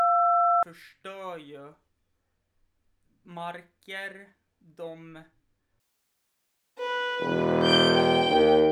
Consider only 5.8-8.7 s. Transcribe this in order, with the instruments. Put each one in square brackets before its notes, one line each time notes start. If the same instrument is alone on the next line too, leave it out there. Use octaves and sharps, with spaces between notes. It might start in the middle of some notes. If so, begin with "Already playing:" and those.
[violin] B4
[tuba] E1
[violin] G6 D7
G5
[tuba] D#2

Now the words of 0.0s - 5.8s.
förstör ju marker, de